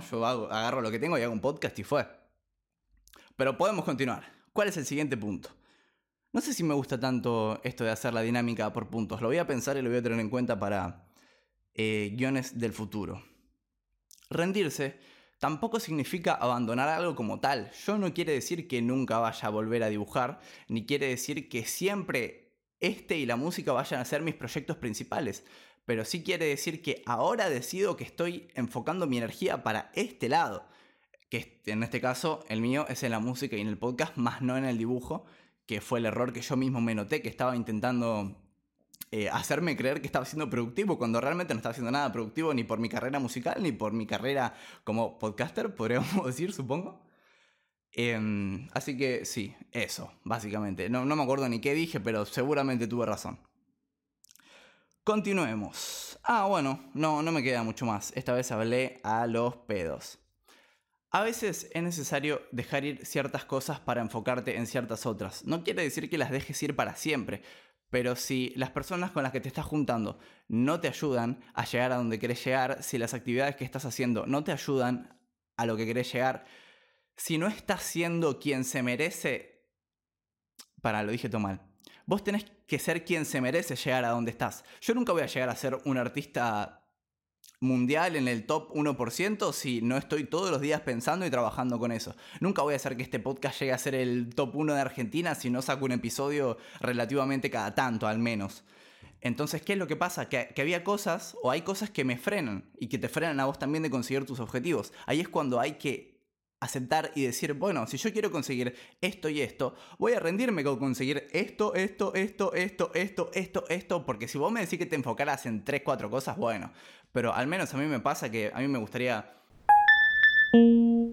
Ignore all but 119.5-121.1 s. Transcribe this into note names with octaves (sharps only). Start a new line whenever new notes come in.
G#5
A6
A6
A#3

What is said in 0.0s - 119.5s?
Yo agarro lo que tengo y hago un podcast y fue. Pero podemos continuar. ¿Cuál es el siguiente punto? No sé si me gusta tanto esto de hacer la dinámica por puntos. Lo voy a pensar y lo voy a tener en cuenta para eh, guiones del futuro. Rendirse tampoco significa abandonar algo como tal. Yo no quiere decir que nunca vaya a volver a dibujar, ni quiere decir que siempre este y la música vayan a ser mis proyectos principales, pero sí quiere decir que ahora decido que estoy enfocando mi energía para este lado, que en este caso el mío es en la música y en el podcast, más no en el dibujo, que fue el error que yo mismo me noté, que estaba intentando eh, hacerme creer que estaba siendo productivo cuando realmente no estaba haciendo nada productivo ni por mi carrera musical ni por mi carrera como podcaster, podríamos decir, supongo. Em, así que sí, eso, básicamente. No, no me acuerdo ni qué dije, pero seguramente tuve razón. Continuemos. Ah, bueno, no, no me queda mucho más. Esta vez hablé a los pedos. A veces es necesario dejar ir ciertas cosas para enfocarte en ciertas otras. No quiere decir que las dejes ir para siempre, pero si las personas con las que te estás juntando no te ayudan a llegar a donde querés llegar, si las actividades que estás haciendo no te ayudan a lo que querés llegar, si no estás siendo quien se merece... Para, lo dije todo mal. Vos tenés que ser quien se merece llegar a donde estás. Yo nunca voy a llegar a ser un artista mundial en el top 1% si no estoy todos los días pensando y trabajando con eso. Nunca voy a hacer que este podcast llegue a ser el top 1 de Argentina si no saco un episodio relativamente cada tanto al menos. Entonces, ¿qué es lo que pasa? Que, que, había cosas o hay cosas que me frenan y que te frenan a vos también de conseguir tus objetivos. Ahí es cuando hay que aceptar y decir, bueno, si yo quiero conseguir esto y esto, voy a rendirme con conseguir esto, esto, esto, esto, esto, esto, esto, porque si vos me decís que te enfocaras en 3, 4 cosas, bueno, pero al menos a mí me pasa que a mí me gustaría